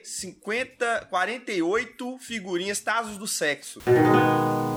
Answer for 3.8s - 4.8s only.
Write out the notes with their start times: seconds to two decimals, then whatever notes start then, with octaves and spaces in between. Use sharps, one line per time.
3.87 B2
3.96 D#3
4.05 G#3
4.14 B3